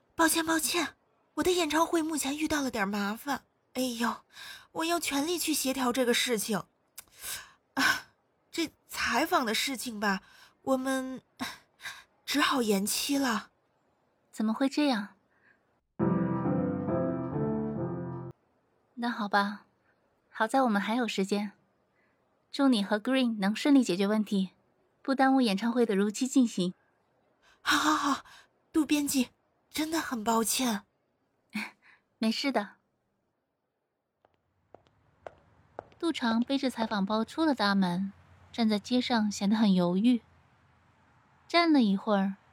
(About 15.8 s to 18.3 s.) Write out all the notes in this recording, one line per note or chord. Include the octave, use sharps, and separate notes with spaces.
F2 C3 E3 G3
G1 G2 F3 C4
F2 C3 F3 C4 E4
D2 D3 A3 E4
F2 C3 F3